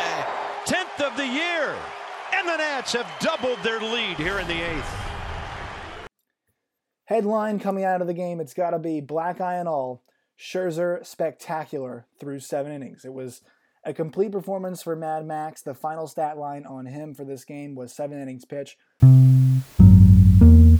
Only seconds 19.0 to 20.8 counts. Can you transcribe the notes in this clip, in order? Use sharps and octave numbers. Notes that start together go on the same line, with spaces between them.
C3
G#1 F#2 F#3
E2 A#3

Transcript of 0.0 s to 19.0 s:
Tenth of the year. And the Nats have doubled their lead here in the eighth. Headline coming out of the game, it's got to be black eye and all. Scherzer spectacular through seven innings. It was a complete performance for Mad Max. The final stat line on him for this game was seven innings pitch.